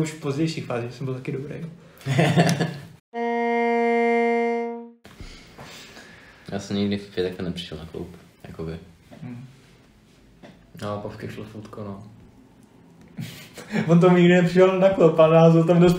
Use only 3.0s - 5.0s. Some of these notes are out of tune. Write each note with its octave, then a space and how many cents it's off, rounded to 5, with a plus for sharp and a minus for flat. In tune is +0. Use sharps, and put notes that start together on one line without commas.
A#3 +10